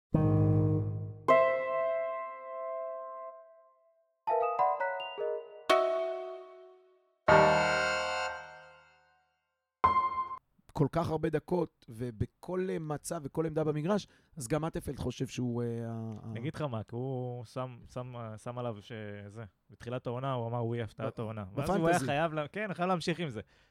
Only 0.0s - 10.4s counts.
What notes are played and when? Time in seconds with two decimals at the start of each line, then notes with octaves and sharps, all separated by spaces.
0.14 A#1 G#2 D#3
1.28 C5 E5
4.27 A#4 B4 E5 F5 G#5 A5
4.40 F5 G#5 D#6 E7
4.59 D5 E5 F#5 B5 C6
4.80 C#5 A#5 F#6 B6
5.00 F7
5.18 G#4 A#4 D#5
5.69 F#4 D#5 E5
7.28 D#2 G3 C5 D#5 F#5 A5 F6
9.84 C6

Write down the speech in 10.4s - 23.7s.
כל כך הרבה דקות, ובכל אה, מצב וכל עמדה במגרש, אז גם מטפלד חושב שהוא... אה, אני אגיד לך מה, כי הוא שם, שם, שם עליו שזה, בתחילת העונה הוא אמר, הוא יהיה הפתעת העונה. ואז הוא היה בפנטזי. חייב, כן, חייב להמשיך עם זה.